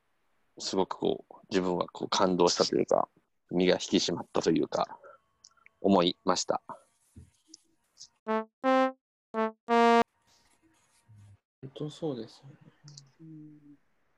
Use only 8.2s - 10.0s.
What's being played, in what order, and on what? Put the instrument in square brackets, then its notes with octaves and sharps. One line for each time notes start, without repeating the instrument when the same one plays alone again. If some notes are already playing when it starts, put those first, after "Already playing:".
[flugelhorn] A3
C4
A3
A#3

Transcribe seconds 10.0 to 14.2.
本当そうですよね。